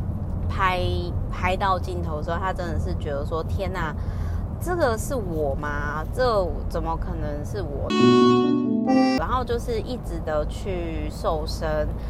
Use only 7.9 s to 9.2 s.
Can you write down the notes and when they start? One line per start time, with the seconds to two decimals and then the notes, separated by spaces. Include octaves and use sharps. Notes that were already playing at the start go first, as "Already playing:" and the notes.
Already playing: A3 D4 F#4
8.00 B2
8.21 B2
8.43 D4
8.65 A3
8.87 C4 G4